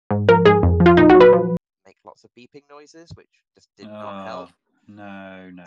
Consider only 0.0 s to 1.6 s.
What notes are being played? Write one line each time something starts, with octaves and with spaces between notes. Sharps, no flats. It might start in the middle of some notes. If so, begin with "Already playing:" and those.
G#2
F3 A#4
G#2 G#4
F2
F3
F4
A#2 D#4
F#4
F#3
B4
F3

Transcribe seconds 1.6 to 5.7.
make lots of beeping noises, which just did oh, not help. No, no.